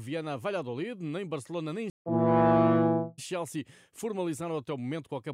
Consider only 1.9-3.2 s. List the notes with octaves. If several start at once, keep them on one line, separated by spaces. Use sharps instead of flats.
A#2 E3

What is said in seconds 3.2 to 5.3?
Chelsea formalizaram até o momento qualquer